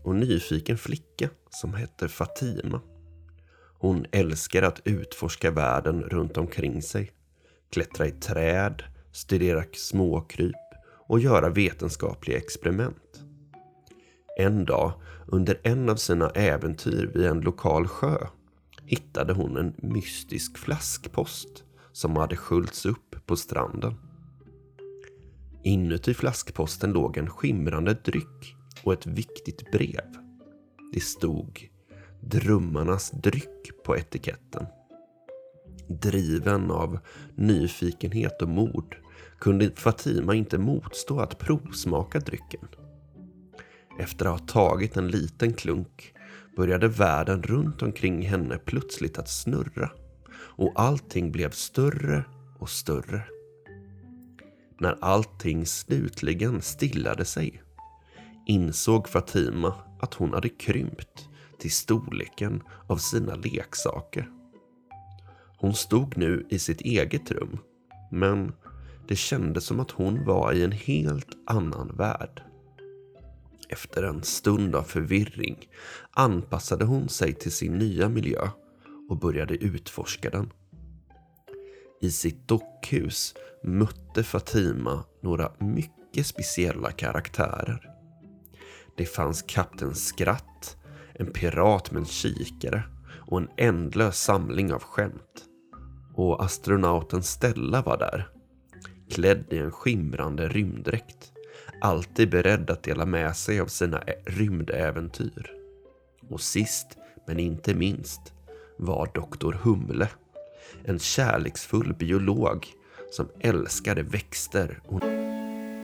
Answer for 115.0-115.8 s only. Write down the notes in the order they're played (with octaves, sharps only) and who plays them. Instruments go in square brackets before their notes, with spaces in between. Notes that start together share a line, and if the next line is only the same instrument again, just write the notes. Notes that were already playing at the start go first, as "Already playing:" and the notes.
[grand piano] A3 C#4 A4 C#5